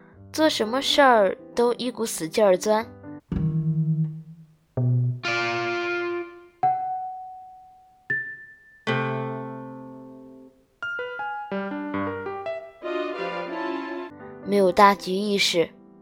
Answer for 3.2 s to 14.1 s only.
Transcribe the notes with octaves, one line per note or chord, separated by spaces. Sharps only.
D#3 E3
B2
F4 D5
F#5
A6
C3 A3
F6
B4
G#5
G3
D4
G2
A#4
G4
E5
D4 F4 F#4 D#5
F3 G4 B4 D5 F5
C#4 E4 F4 A5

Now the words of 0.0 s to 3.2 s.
做什么事儿都一股死劲儿钻，